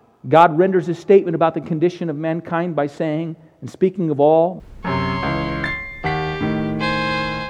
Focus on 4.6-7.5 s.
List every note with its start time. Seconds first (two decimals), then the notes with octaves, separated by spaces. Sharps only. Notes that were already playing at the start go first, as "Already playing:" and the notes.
4.84 F#2 C3 C#5 C6
5.23 C#2 E3
5.64 A6 C7
6.04 D#2 G4 F#5 B6
6.40 A2 D#3
6.80 C5 G#5